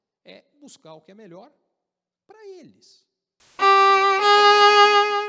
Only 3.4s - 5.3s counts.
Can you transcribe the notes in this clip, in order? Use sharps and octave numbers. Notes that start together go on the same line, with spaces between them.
G4
G#4